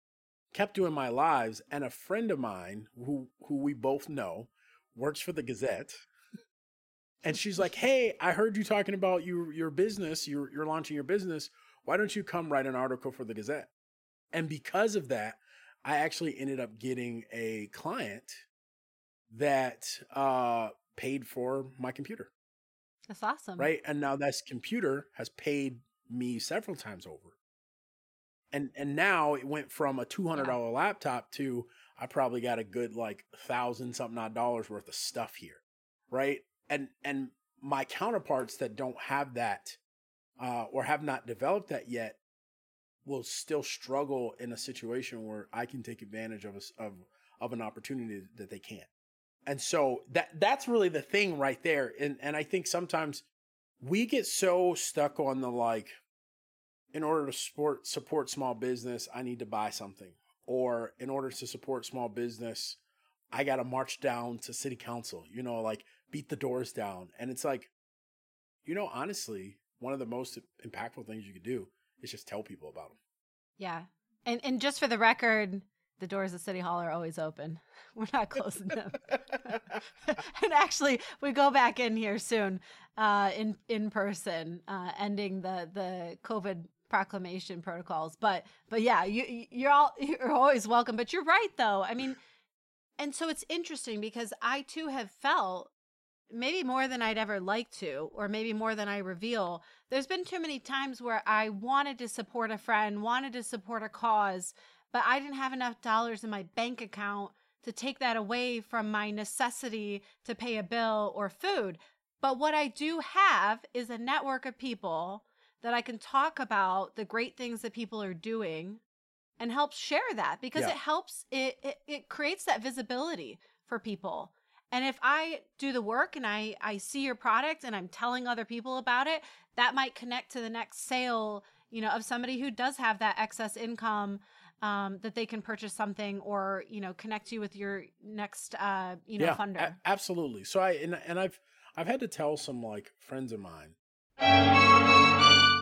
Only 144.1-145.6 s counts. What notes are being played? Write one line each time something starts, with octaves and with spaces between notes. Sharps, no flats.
G2 D3 A#3 C#4 E5 G5
C#6 E6
C#6 E6
D6 F#6